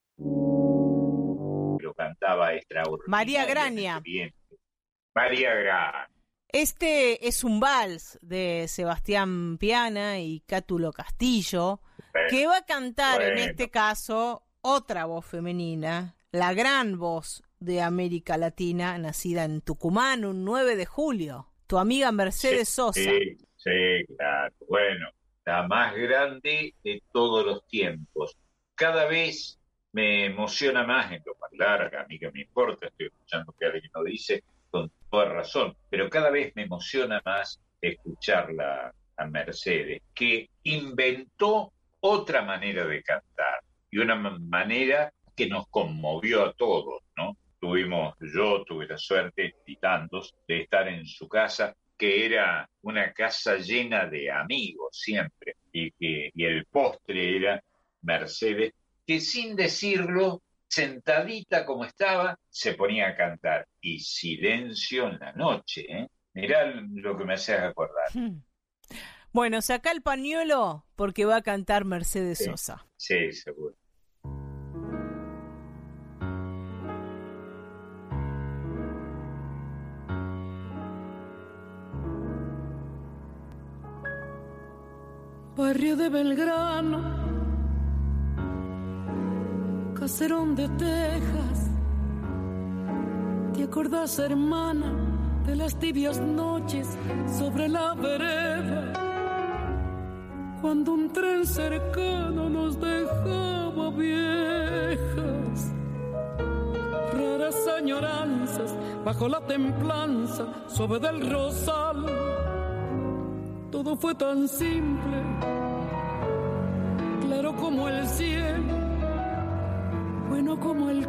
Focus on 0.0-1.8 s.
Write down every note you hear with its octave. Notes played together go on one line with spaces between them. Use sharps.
D2 D3 F#3 A#3 C#4
G1 G2 D3